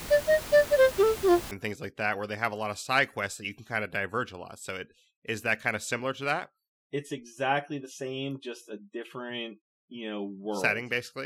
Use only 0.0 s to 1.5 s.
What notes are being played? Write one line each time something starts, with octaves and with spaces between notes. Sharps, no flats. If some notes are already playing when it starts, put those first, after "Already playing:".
D5
D#5
D5
D5
C5
G4
A4
G4
F4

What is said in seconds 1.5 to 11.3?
and things like that, where they have a lot of side quests that you can kind of diverge a lot. So it is that kind of similar to that It's exactly the same, just a different, you know, world setting, basically.